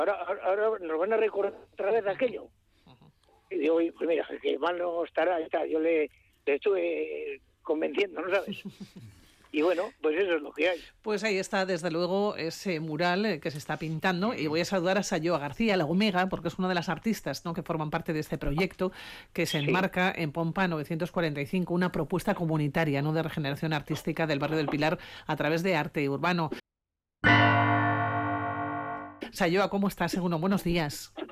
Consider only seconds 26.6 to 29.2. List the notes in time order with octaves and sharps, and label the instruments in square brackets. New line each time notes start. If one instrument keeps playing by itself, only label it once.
[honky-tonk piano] G1 F#6 [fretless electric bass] A2 G3 B3 [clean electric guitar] D4 D5 B5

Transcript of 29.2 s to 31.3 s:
Sayoa, ¿cómo estás? Segundo, buenos días.